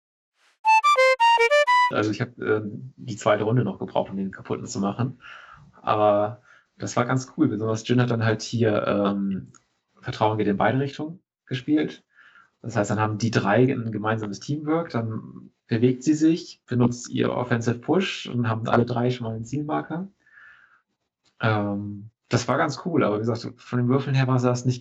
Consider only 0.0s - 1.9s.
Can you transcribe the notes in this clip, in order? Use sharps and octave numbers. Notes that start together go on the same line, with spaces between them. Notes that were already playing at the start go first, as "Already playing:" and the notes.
A5
D6
C5
A#5
A#4
D5
B5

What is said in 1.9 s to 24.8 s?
Also ich habe ähm, die zweite Runde noch gebraucht, um den kaputten zu machen. Aber das war ganz cool. Besonders Jin hat dann halt hier ähm, Vertrauen geht in beide Richtungen gespielt. Das heißt, dann haben die drei ein gemeinsames Teamwork, dann bewegt sie sich, benutzt ihr Offensive Push und haben alle drei schon mal einen Zielmarker. Ähm, das war ganz cool, aber wie gesagt, von den Würfeln her war das nicht